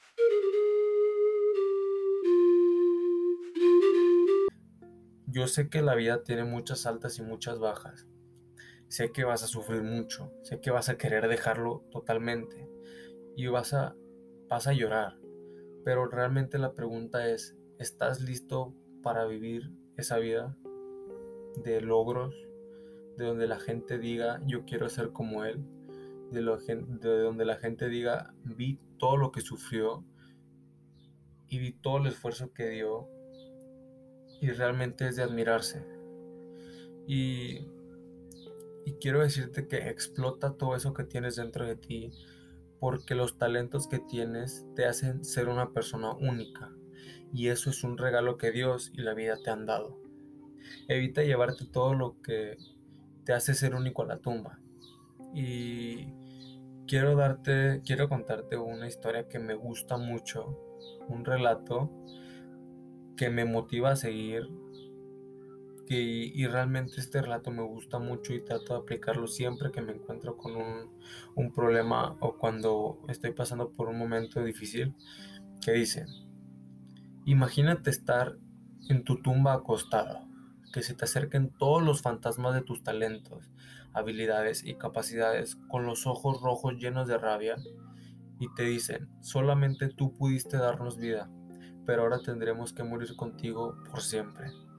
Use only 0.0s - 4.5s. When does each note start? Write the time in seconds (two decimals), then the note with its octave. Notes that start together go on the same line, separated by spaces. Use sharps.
0.18 A#4
0.30 G#4
0.42 G4
0.52 G#4
1.54 G4
2.24 F4
3.55 E4
3.59 F4
3.81 G4
3.94 F4
4.27 G4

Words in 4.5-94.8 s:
Yo sé que la vida tiene muchas altas y muchas bajas. Sé que vas a sufrir mucho, sé que vas a querer dejarlo totalmente y vas a, vas a llorar. Pero realmente la pregunta es, ¿estás listo para vivir esa vida de logros, de donde la gente diga, yo quiero ser como él? de, de donde la gente diga, vi todo lo que sufrió y vi todo el esfuerzo que dio y realmente es de admirarse. Y, Y quiero decirte que explota todo eso que tienes dentro de ti, porque los talentos que tienes te hacen ser una persona única. Y eso es un regalo que Dios y la vida te han dado. Evita llevarte todo lo que te hace ser único a la tumba. Y quiero darte, quiero contarte una historia que me gusta mucho, un relato que me motiva a seguir que, y realmente este relato me gusta mucho y trato de aplicarlo siempre que me encuentro con un, un problema o cuando estoy pasando por un momento difícil, que dice, imagínate estar en tu tumba acostado, que se te acerquen todos los fantasmas de tus talentos, habilidades y capacidades con los ojos rojos llenos de rabia y te dicen, solamente tú pudiste darnos vida, pero ahora tendremos que morir contigo por siempre